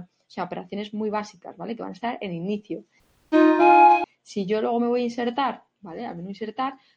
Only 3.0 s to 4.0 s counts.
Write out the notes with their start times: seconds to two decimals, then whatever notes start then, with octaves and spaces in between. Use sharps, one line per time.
3.33 D#4 F4
3.59 F4 G#5
3.89 G#5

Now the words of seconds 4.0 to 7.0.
Si yo luego me voy a insertar, ¿vale? Al menú insertar,